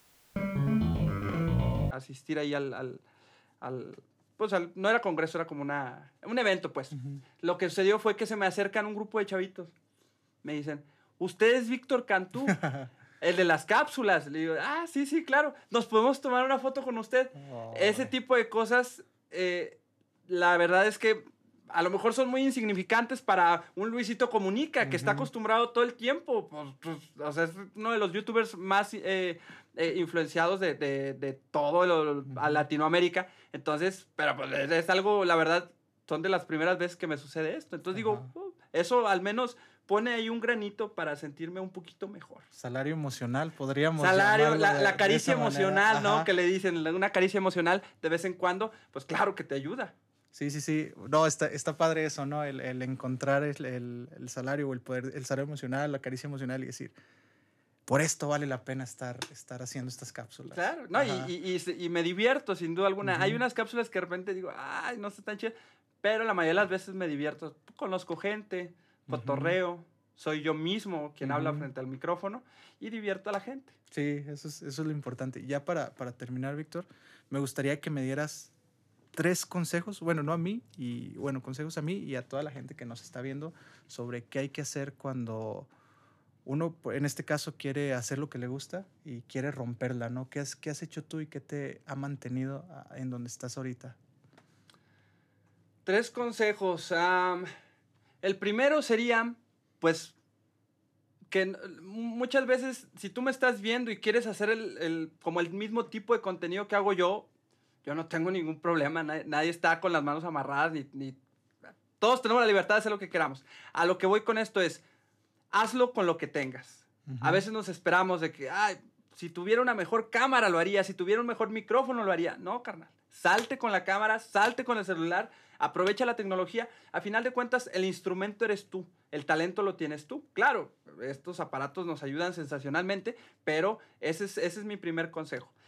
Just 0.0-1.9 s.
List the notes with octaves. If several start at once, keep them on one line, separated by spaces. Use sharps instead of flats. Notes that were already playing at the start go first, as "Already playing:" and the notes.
G3
C#3
A3
E2
G#1
G2
G2
E3
A#1
A#1
G1